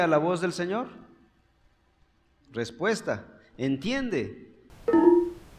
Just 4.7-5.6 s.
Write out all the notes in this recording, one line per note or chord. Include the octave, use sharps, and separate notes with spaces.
A#4
E4
D#4
F4